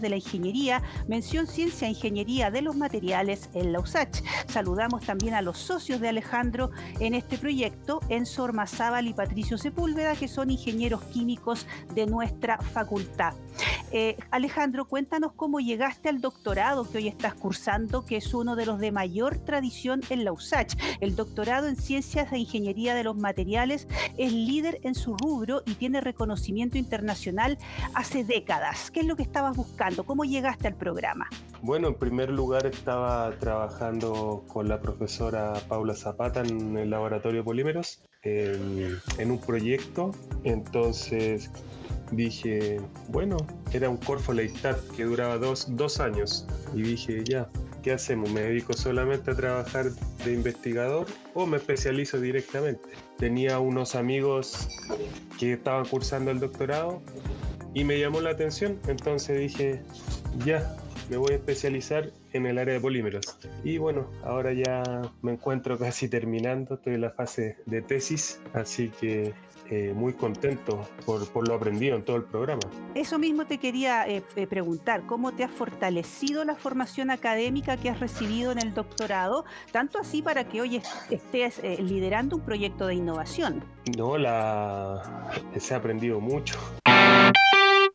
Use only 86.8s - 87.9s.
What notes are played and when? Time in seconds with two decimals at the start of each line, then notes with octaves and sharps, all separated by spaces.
86.87 B2 G3
87.36 G5
87.53 G4